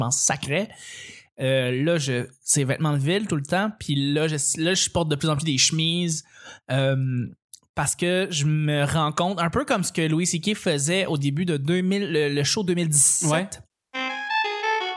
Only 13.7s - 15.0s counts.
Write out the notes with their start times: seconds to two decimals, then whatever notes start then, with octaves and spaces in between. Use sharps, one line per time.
13.94 C4
14.09 G#5
14.30 A5
14.44 G#4
14.63 A4
14.80 F#4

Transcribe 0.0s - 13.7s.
m'en sacrais. Euh, là, je, c'est vêtements de ville tout le temps. Puis là, je, là, je porte de plus en plus des chemises. euh, parce que je me rends compte, un peu comme ce que Louis C.K. faisait au début de 2000, le, le show 2017. Ouais.